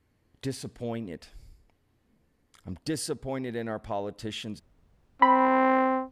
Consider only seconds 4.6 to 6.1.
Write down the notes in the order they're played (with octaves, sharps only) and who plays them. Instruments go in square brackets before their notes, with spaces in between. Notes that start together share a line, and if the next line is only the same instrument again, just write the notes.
[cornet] C4 [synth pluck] B5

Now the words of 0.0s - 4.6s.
disappointed. I'm disappointed in our politicians.